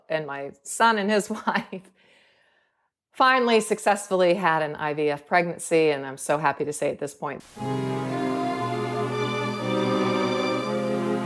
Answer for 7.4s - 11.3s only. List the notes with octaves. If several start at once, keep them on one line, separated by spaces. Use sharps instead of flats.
F2 C3 D#3 G3 G#4
F4 F5
B2 G#3 D4
D5 D6
B2 G3 C4 D#4 D5 D6
C3 F3 G#3 C4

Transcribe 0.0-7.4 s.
and my son and his wife finally successfully had an IVF pregnancy. And I'm so happy to say at this point